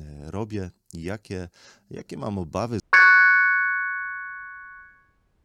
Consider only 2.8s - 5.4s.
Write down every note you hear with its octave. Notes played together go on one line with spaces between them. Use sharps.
C#6 F#6 G#6 A6 C#7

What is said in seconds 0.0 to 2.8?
robię, jakie, jakie mam obawy